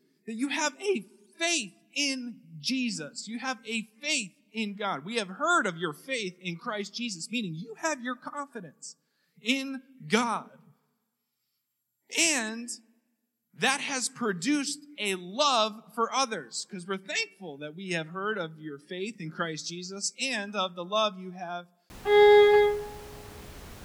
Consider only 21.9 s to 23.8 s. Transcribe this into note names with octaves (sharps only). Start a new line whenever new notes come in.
G#4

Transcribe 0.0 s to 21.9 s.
That you have a faith in Jesus. You have a faith in God. We have heard of your faith in Christ Jesus, meaning you have your confidence in God. And that has produced a love for others because we're thankful that we have heard of your faith in Christ Jesus and of the love you have